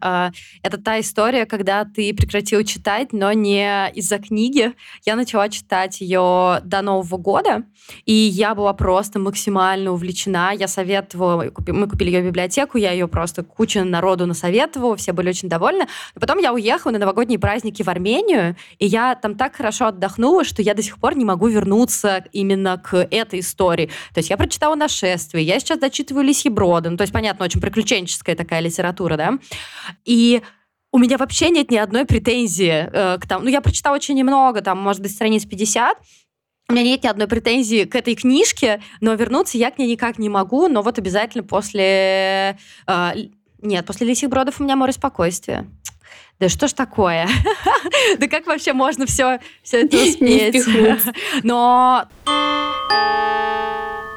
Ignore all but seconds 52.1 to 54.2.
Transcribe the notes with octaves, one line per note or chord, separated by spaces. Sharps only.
D4 C5 C#6 D#6 G7
A3 G#4 A6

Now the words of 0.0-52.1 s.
А, это та история, когда ты прекратил читать, но не из-за книги. Я начала читать ее до Нового года, и я была просто максимально увлечена. Я советовала, мы купили ее в библиотеку, я ее просто куча народу насоветовала, все были очень довольны. Но потом я уехала на новогодние праздники в Армению, и я там так хорошо отдохнула, что я до сих пор не могу вернуться именно к этой истории. То есть я прочитала «Нашествие», я сейчас дочитываю «Лисьи броды», ну, то есть, понятно, очень приключенческая такая литература, да, и у меня вообще нет ни одной претензии э, к тому. Ну, я прочитала очень немного, там, может быть, страниц 50, у меня нет ни одной претензии к этой книжке, но вернуться я к ней никак не могу, но вот обязательно после... Э, нет, после «Лисьих бродов» у меня море спокойствия да что ж такое? да как вообще можно все, все это успеть? Но